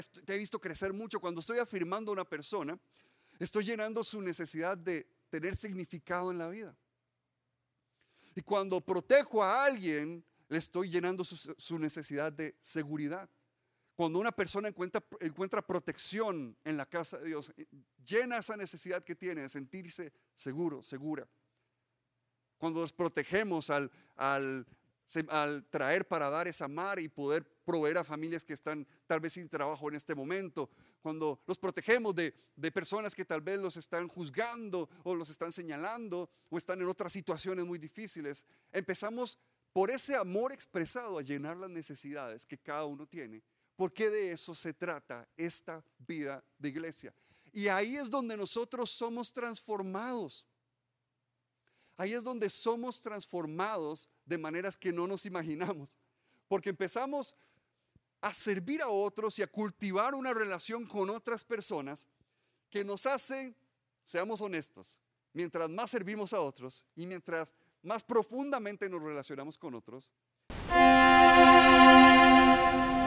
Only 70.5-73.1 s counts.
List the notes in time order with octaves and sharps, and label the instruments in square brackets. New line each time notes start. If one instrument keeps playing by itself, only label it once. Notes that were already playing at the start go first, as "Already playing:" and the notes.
[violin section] C4 F4